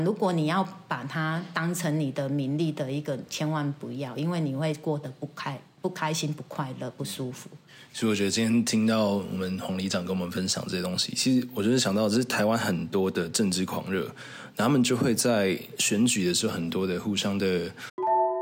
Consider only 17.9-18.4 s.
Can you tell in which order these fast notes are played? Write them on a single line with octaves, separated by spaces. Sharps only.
F#4 A5 E5